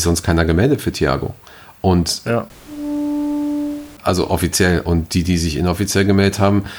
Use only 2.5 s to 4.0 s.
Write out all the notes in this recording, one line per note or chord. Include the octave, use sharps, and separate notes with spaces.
D4